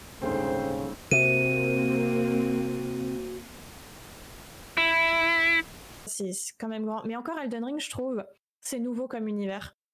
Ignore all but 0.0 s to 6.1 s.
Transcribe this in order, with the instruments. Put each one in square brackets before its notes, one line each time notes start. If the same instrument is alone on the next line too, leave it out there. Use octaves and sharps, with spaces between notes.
[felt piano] D#1 D2 G#2 [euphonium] C#3 [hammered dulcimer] C4 [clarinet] C5
[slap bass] C3 [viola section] A#3 C4 [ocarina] F#4 [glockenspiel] D#7
[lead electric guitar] E4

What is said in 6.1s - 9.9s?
c'est quand même grand. Mais encore, Elden Ring, je trouve, c'est nouveau comme univers.